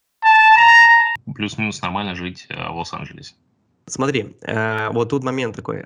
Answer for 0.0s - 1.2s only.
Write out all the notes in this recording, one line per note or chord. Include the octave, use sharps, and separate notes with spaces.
A5
A#5